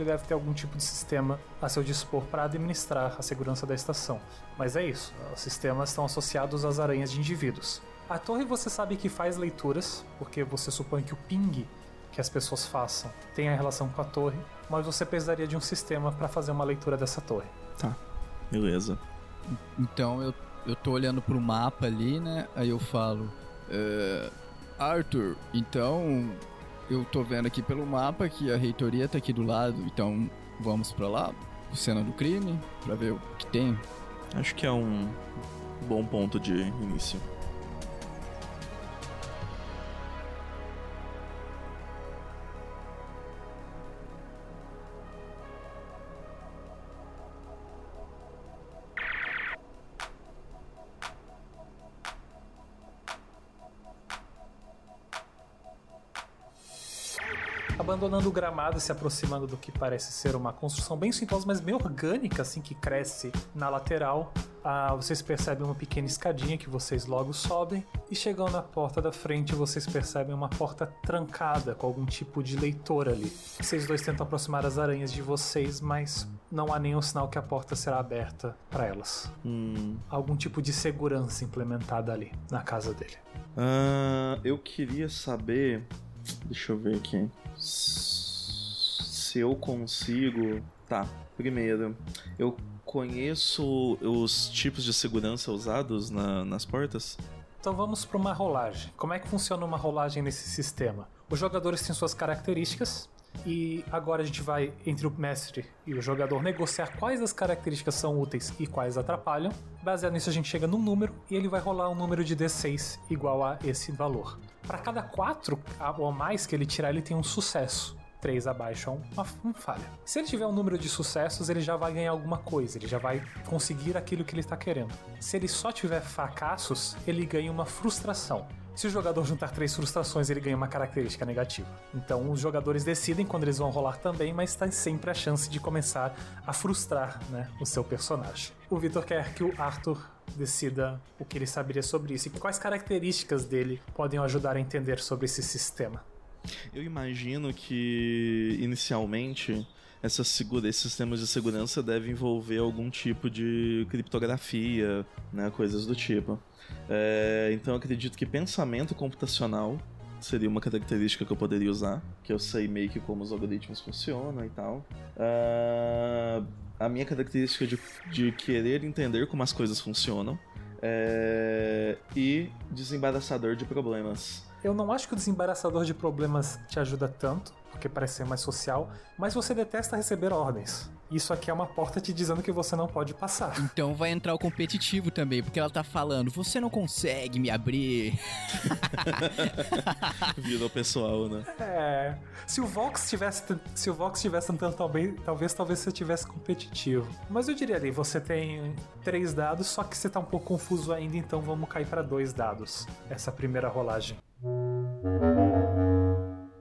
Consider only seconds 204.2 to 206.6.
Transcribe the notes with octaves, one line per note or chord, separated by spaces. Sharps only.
B2
F#2
E2
G2
F#2
F#2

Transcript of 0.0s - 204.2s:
deve ter algum tipo de sistema a seu dispor para administrar a segurança da estação. Mas é isso, os sistemas estão associados às aranhas de indivíduos. A torre você sabe que faz leituras, porque você supõe que o ping que as pessoas façam tem a relação com a torre, mas você precisaria de um sistema para fazer uma leitura dessa torre. Tá, beleza. Então eu eu tô olhando pro mapa ali, né? Aí eu falo, é, Arthur, então eu tô vendo aqui pelo mapa que a reitoria tá aqui do lado, então vamos para lá, cena do crime, para ver o que tem. Acho que é um bom ponto de início. Abandonando o gramado e se aproximando do que parece ser uma construção bem simples, mas bem orgânica, assim, que cresce na lateral. Ah, vocês percebem uma pequena escadinha que vocês logo sobem e chegando na porta da frente vocês percebem uma porta trancada com algum tipo de leitor ali. Vocês dois tentam aproximar as aranhas de vocês, mas não há nenhum sinal que a porta será aberta para elas. Hum. Algum tipo de segurança implementada ali na casa dele. Ah, eu queria saber Deixa eu ver aqui. Se eu consigo. Tá, primeiro, eu conheço os tipos de segurança usados na, nas portas? Então vamos para uma rolagem. Como é que funciona uma rolagem nesse sistema? Os jogadores têm suas características e agora a gente vai entre o mestre e o jogador negociar quais das características são úteis e quais atrapalham. Baseado nisso a gente chega num número e ele vai rolar um número de D6 igual a esse valor. Para cada 4 ou mais que ele tirar, ele tem um sucesso. 3 abaixo é uma, uma, falha. Se ele tiver um número de sucessos, ele já vai ganhar alguma coisa, ele já vai conseguir aquilo que ele está querendo. Se ele só tiver fracassos, ele ganha uma frustração. Se o jogador juntar três frustrações, ele ganha uma característica negativa. Então os jogadores decidem quando eles vão rolar também, mas tem sempre a chance de começar a frustrar né, o seu personagem. O Victor quer que o Arthur decida o que ele saberia sobre isso e quais características dele podem ajudar a entender sobre esse sistema. Eu imagino que inicialmente essa segura, esses sistemas de segurança devem envolver algum tipo de criptografia, né, coisas do tipo. É, então eu acredito que pensamento computacional seria uma característica que eu poderia usar, que eu sei meio que como os algoritmos funcionam e tal. Uh, a minha característica de, de querer entender como as coisas funcionam. É, e desembaraçador de problemas. Eu não acho que o desembaraçador de problemas te ajuda tanto, porque parece ser mais social, mas você detesta receber ordens. Isso aqui é uma porta te dizendo que você não pode passar. Então vai entrar o competitivo também, porque ela tá falando, você não consegue me abrir. Vida pessoal, né? É. Se o Vox tivesse, se o Vox tivesse tentando talvez, talvez, talvez você tivesse competitivo. Mas eu diria ali, você tem três dados, só que você tá um pouco confuso ainda, então vamos cair para dois dados. Essa primeira rolagem.